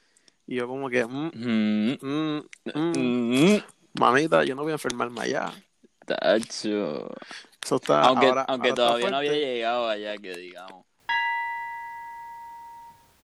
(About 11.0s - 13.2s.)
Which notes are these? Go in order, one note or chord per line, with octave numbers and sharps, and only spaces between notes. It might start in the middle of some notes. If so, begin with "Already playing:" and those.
A#5 G#6 B6